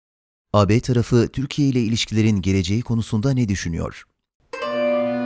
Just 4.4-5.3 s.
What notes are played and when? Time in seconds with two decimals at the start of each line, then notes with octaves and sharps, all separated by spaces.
4.53 C5
4.62 B2 B3 F4 D5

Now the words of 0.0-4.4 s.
AB tarafı Türkiye ile ilişkilerin geleceği konusunda ne düşünüyor?